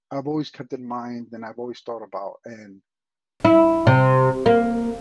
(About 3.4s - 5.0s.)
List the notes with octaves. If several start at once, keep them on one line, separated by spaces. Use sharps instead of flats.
E4
C3
A#3